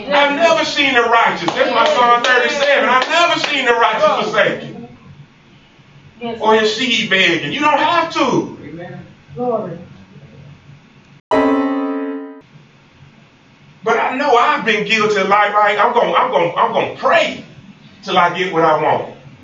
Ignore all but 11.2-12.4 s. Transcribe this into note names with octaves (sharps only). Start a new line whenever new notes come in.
C4 C#4 A4 D#5 B5